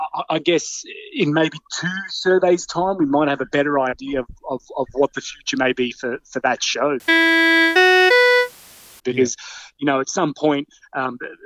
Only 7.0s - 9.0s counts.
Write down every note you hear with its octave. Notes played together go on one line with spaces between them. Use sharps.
E4
F#4
B4